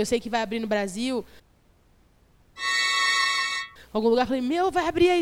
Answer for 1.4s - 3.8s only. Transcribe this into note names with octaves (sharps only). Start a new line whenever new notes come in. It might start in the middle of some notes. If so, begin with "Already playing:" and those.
C#6 E6 A#6 B6 C#7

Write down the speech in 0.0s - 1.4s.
eu sei que vai abrir no Brasil,